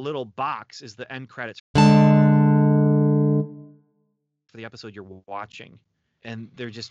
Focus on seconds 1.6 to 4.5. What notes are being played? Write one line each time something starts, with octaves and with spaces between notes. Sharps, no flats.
D3 G#3 A5